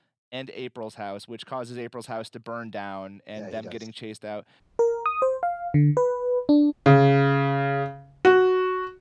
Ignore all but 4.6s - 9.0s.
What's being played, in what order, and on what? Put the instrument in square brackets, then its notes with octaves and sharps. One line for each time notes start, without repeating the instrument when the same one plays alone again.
[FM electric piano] A#4
D#6
C5
F5
D3
B4
D4
[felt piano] C#3
F#4